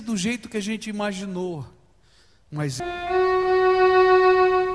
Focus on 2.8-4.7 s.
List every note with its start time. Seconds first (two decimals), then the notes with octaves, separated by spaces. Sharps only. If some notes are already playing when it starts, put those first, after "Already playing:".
Already playing: F4
3.09 F#4
3.45 F#4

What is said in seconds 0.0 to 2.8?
do jeito que a gente imaginou, mas